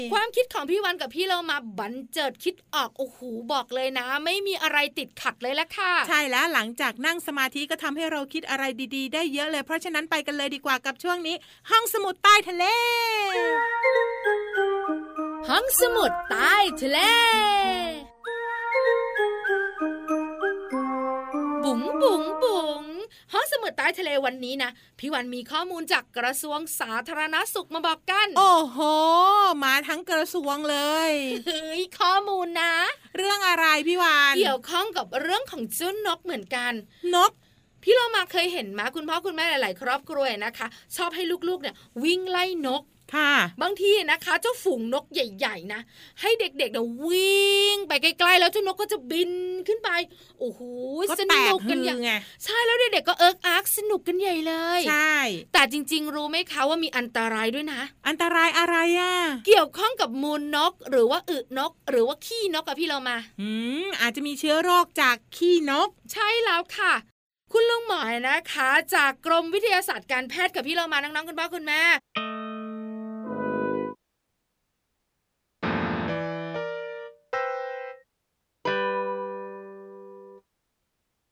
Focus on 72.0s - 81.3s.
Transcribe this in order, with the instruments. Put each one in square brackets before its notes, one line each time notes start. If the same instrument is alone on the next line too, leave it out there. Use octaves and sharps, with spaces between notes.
[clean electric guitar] A3 D#5
[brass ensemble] G#1 B4
[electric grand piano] E2 G2 A#2 F3 A3
E3 D5
A#4 D5
B4 C5 G5 E6 A#6
[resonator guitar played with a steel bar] G3 B4